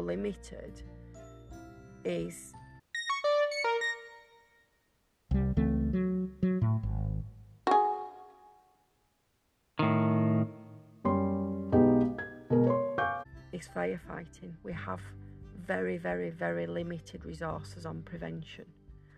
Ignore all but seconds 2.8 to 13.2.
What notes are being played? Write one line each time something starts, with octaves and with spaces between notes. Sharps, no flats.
A#6
C#6
D5
C#7
A#4
A#6
C2 G3
C#2 E3 A3 C4
F#3
F#3
A2
G#1
F#4 G#4
A2 D#3
F#2 G3 C#4 C6
B1 G#3 B3 D#4 G4
G#6
B2 G#3 G#4 A#4
C#5 C6
F5 G#5 C#6 D6 G6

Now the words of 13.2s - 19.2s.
is firefighting. We have very, very, very limited resources on prevention.